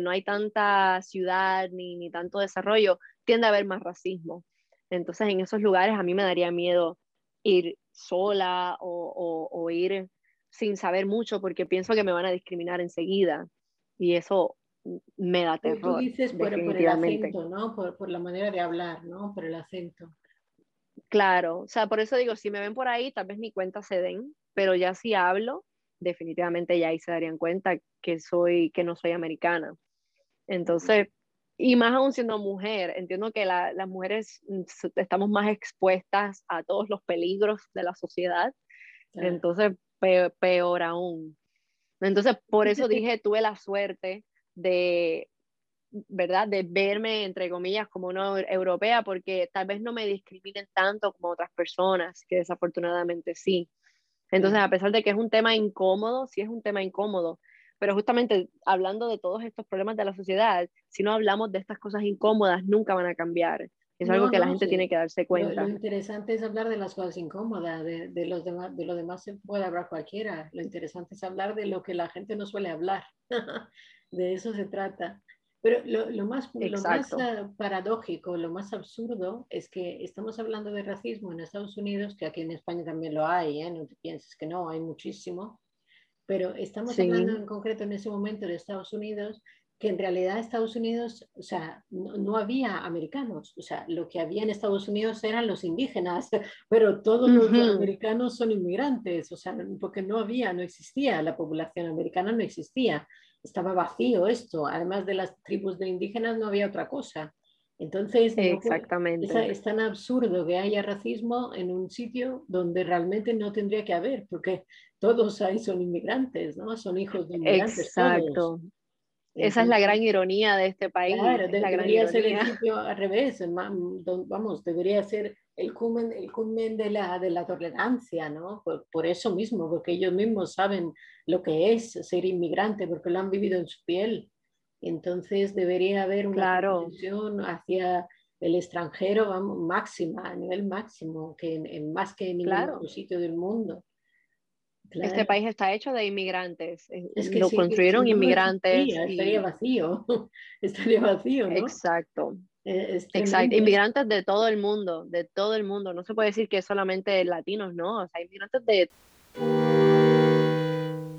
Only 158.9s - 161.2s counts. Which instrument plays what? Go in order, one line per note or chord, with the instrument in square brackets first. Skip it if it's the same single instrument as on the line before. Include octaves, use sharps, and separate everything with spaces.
[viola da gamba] D#3 B4 [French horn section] A#3 G4